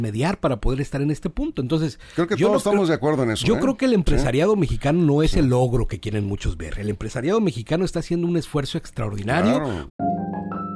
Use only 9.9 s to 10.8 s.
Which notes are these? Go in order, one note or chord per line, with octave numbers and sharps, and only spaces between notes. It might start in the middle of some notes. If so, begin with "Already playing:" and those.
G2 F3 G#3 F5
G5
G#5
E6